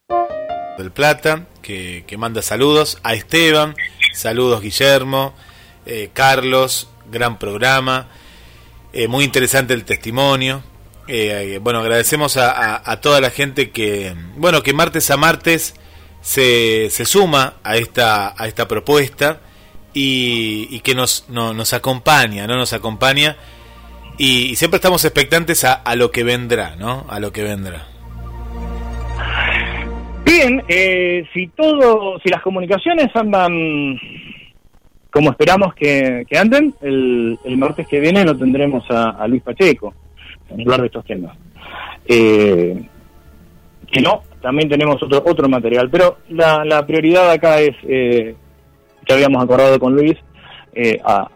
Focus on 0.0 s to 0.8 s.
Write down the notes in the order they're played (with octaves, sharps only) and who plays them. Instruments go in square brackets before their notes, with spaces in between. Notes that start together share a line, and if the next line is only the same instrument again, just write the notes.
[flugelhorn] F4 [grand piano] D5
[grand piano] D#5
F5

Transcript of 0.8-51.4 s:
del Plata, que, manda saludos. A Esteban, saludos Guillermo. Eh, Carlos, gran programa. Eh, muy interesante el testimonio. Eh, bueno, agradecemos a, toda la gente que, bueno, que martes a martes se, se suma a esta, a esta propuesta y, que nos, nos acompaña, ¿no? Nos acompaña y, siempre estamos expectantes a, lo que vendrá, ¿no? A lo que vendrá. Bien, eh, si todo, si las comunicaciones andan como esperamos que, anden, el, martes que viene lo tendremos a, Luis Pacheco en hablar de estos temas. Eh, que no, también tenemos otro otro material, pero la, la prioridad acá es, eh, que habíamos acordado con Luis, eh, a